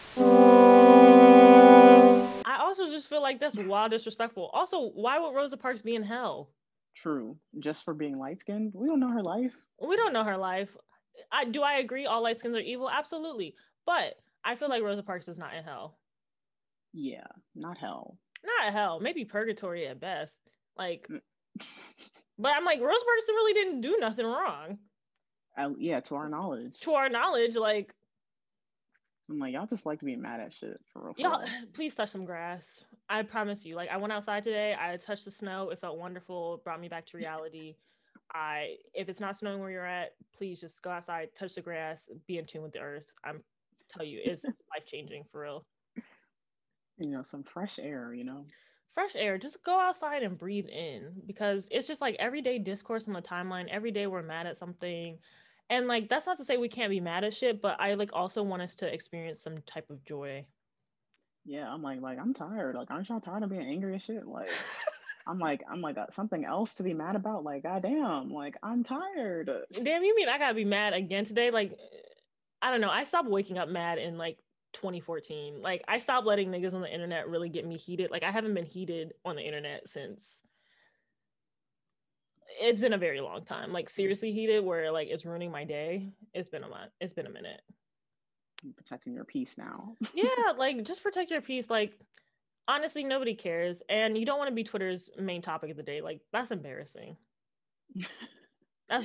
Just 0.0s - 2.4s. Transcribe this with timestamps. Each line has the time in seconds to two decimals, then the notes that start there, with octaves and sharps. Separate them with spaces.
0.19 G3 B3 C4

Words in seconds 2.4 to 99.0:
I also just feel like that's wild disrespectful. Also, why would Rosa Parks be in hell? True, just for being light skinned, we don't know her life. We don't know her life. I do I agree all light skins are evil? Absolutely. But I feel like Rosa Parks is not in hell. Yeah, not hell. Not hell, maybe purgatory at best. Like, Mm. but I'm like, Rosa Parks really didn't do nothing wrong. Uh, yeah, to our knowledge. To our knowledge, like, I'm like, y'all just like to be mad at shit for real. for y'all, real. please touch some grass. I promise you. Like, I went outside today, I touched the snow, it felt wonderful, it brought me back to reality. I if it's not snowing where you're at, please just go outside, touch the grass, be in tune with the earth. I'm tell you, it's life changing for real. You know, some fresh air. You know. fresh air just go outside and breathe in because it's just like everyday discourse on the timeline every day we're mad at something and like that's not to say we can't be mad at shit but i like also want us to experience some type of joy Yeah, I'm like, like I'm tired. Like, aren't y'all tired of being angry and shit? Like, I'm like, I'm like uh, something else to be mad about. Like, goddamn, like I'm tired. damn you mean i gotta be mad again today like i don't know i stopped waking up mad in like 2014 like i stopped letting niggas on the internet really get me heated like i haven't been heated on the internet since it's been a very long time. Like mm-hmm. seriously heated where like it's ruining my day it's been a month it's been a minute. Protecting your peace now. yeah like just protect your peace like honestly nobody cares and you don't want to be twitter's main topic of the day like that's embarrassing. That's